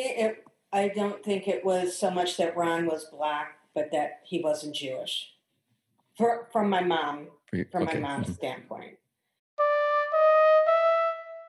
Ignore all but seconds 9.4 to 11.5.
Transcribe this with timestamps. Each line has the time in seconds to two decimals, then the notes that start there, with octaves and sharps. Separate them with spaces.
9.60 D5
10.13 D#5
10.68 E5